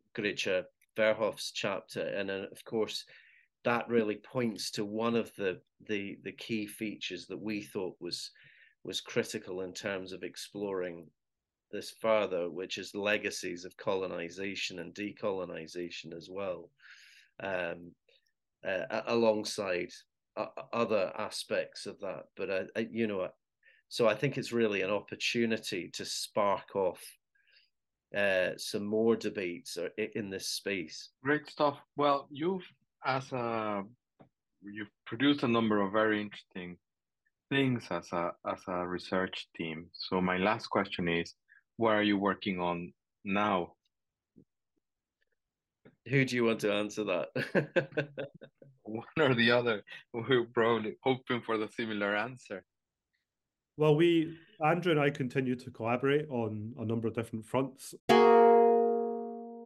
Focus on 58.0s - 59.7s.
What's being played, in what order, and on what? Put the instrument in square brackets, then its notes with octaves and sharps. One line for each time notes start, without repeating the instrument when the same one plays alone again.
[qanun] A#3 F#4 G#4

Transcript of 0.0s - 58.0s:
Grietjie Verhoef's chapter, and uh, of course that really points to one of the the the key features that we thought was was critical in terms of exploring this further, which is legacies of colonization and decolonization as well um, uh, alongside uh, other aspects of that. But I, I, you know, so I think it's really an opportunity to spark off uh, some more debates in this space. Great stuff. Well, you've as a you've produced a number of very interesting things as a as a research team. So my last question is, what are you working on now? Who do you want to answer that? One or the other. We're probably hoping for the similar answer. Well, we Andrew and I continue to collaborate on a number of different fronts.